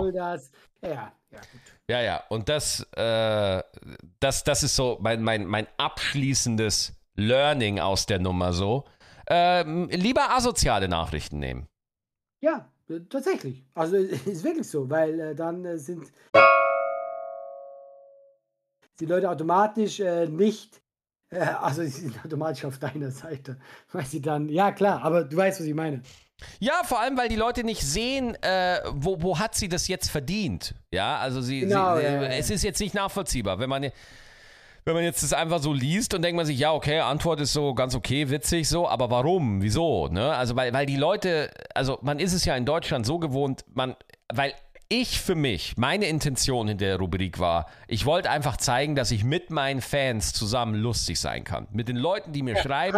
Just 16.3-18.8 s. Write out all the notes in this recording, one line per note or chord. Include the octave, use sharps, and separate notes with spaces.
C#5 E5 F5 C#6 D#6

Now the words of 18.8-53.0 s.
die Leute automatisch äh, nicht, äh, also sie sind automatisch auf deiner Seite, weil sie dann, ja klar, aber du weißt, was ich meine. Ja, vor allem, weil die Leute nicht sehen, äh, wo, wo hat sie das jetzt verdient. Ja, also sie, genau, sie ja, ja. es ist jetzt nicht nachvollziehbar, wenn man wenn man jetzt das einfach so liest und denkt man sich, ja, okay, Antwort ist so ganz okay, witzig so, aber warum? Wieso? Ne? Also, weil, weil die Leute, also man ist es ja in Deutschland so gewohnt, man, weil ich für mich, meine Intention in der Rubrik war, ich wollte einfach zeigen, dass ich mit meinen Fans zusammen lustig sein kann. Mit den Leuten, die mir ja, schreiben.